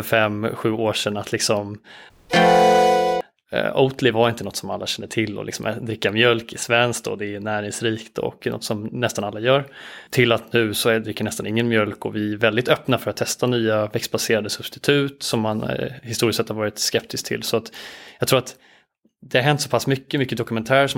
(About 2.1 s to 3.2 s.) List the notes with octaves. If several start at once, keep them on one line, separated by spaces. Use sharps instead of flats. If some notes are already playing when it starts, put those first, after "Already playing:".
F3 A3 B4 F#5 G5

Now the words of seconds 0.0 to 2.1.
fem, sju år sedan att liksom